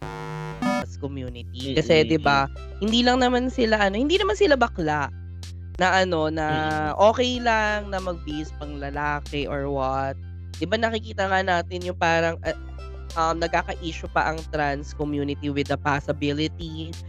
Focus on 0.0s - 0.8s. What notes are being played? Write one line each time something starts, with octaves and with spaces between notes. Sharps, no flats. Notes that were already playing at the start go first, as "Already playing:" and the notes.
G#1
G3 B3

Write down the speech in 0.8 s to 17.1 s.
community. Kasi mm-hmm. 'di ba, hindi lang naman sila ano, hindi naman sila bakla na ano na okay lang na magbihis pang lalaki or what. 'Di ba nakikita nga natin yung parang uh, um, nagkaka-issue pa ang trans community with the possibility,